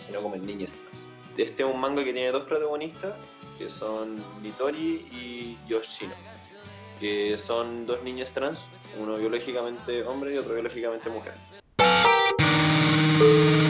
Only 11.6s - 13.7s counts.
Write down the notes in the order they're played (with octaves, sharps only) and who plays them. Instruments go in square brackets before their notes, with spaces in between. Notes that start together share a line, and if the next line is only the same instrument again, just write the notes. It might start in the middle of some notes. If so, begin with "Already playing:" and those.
[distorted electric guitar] A4 F5 [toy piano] B4 F#5 G#5
[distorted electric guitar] G4 [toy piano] A#4 F#5 A#5
[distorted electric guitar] D#3 D4
[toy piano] A4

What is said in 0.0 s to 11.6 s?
sino como en niñas trans. Este es un manga que tiene dos protagonistas, que son Litori y Yoshino, que son dos niñas trans, uno biológicamente hombre y otro biológicamente mujer,